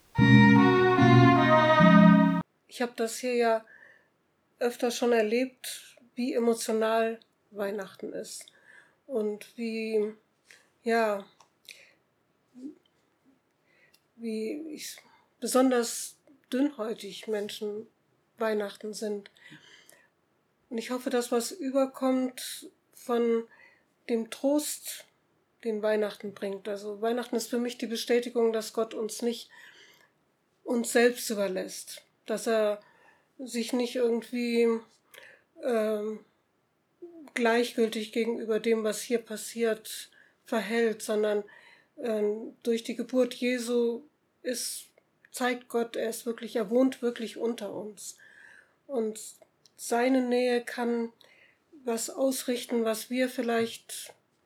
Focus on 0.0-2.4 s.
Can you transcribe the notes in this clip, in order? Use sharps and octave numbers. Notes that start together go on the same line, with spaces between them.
B2 G#3 C#4 A#4
F#4
B2 A#3 C#4 F4
D#4
F3 G#3 C#4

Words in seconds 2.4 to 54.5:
ich habe das hier ja öfter schon erlebt, wie emotional Weihnachten ist und wie ja, wie ich, besonders dünnhäutig Menschen Weihnachten sind. Und ich hoffe, dass was überkommt von dem Trost, den Weihnachten bringt. Also Weihnachten ist für mich die Bestätigung, dass Gott uns nicht uns selbst überlässt, dass er sich nicht irgendwie ähm, gleichgültig gegenüber dem, was hier passiert, verhält, sondern ähm, durch die Geburt Jesu ist, zeigt Gott, er ist wirklich, er wohnt wirklich unter uns. Und seine Nähe kann was ausrichten, was wir vielleicht